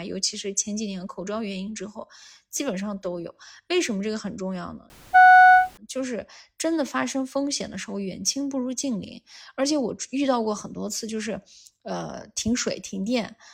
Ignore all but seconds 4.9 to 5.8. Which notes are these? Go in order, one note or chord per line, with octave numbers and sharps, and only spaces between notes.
F#5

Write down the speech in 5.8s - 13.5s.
就是真的发生风险的时候，远亲不如近邻。而且我遇到过很多次，就是呃停水停电